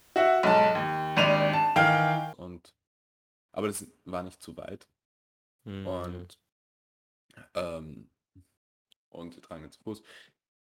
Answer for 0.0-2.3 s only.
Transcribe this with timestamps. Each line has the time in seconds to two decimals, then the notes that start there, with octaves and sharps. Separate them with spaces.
0.16 F#4 E5 F#5
0.43 B1 G#2 A5
0.75 D#2
1.17 G#1 D#2 D4 D#7 F7
1.53 A5
1.76 D#3 E3 F5 G5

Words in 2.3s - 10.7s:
und aber das war nicht zu weit. Mhm. Und ähm, und sie tragen den zu Fuß.